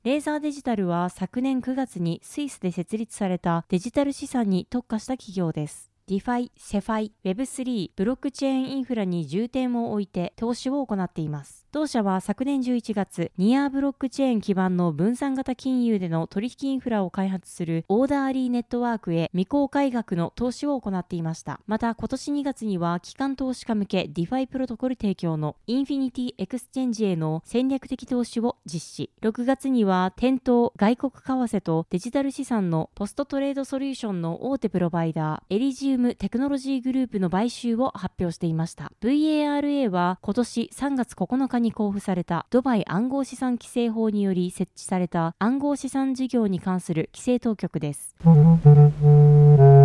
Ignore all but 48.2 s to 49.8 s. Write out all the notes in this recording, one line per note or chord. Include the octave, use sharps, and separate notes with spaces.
E3
D3
E3
D3
D3
D3
C#3